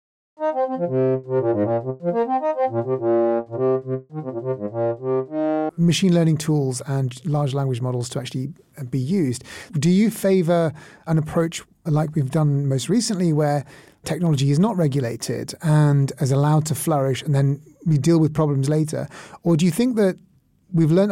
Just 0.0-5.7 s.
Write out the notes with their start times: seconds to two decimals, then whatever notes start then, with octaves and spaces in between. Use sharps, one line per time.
0.39 D#4
0.54 C4
0.68 C4
0.78 F3
0.87 C3
1.26 C3
1.38 A#2
1.51 G#2
1.63 A#2
1.83 C3
2.02 F3
2.12 A#3
2.27 C4
2.41 D#4
2.55 C4
2.69 A#2
2.84 C3
2.98 A#2
3.49 A#2
3.55 C3
3.84 C3
4.12 D#3
4.22 C3
4.31 A#2
4.41 C3
4.56 G#2
4.70 A#2
4.99 C3
5.28 D#3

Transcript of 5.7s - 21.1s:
machine learning tools and large language models to actually be used. Do you favor an approach like we've done most recently, where technology is not regulated and is allowed to flourish, and then we deal with problems later? Or do you think that we've learned